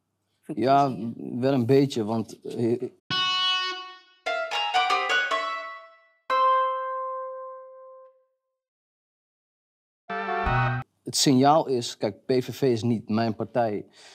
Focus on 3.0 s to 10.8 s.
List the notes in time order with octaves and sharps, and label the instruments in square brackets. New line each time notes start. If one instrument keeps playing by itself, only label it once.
[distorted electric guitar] F#4
[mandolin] E5 F5
G#5 A#5 E6
F#5 G5 B5 D6
G4 C5 D#6 E6
C#5 D#5 F#6
E5 C#6
C5 C6 E6
[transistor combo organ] G3 A4 [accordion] F5
[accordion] F#4 F5
[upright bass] B2 [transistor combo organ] F#4 D#5 E5 [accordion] G5 A#5
[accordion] G6